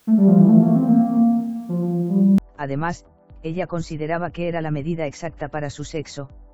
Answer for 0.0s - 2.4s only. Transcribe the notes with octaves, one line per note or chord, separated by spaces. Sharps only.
A3
G3
F3
E3
A3
A#3
C4
A#3
F3
G3